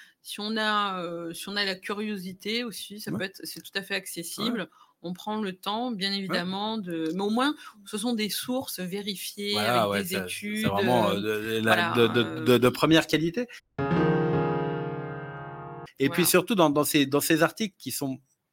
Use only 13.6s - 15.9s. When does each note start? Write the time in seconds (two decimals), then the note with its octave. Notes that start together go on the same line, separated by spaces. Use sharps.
13.78 C#3
13.91 F3
13.96 D#3
14.33 C#3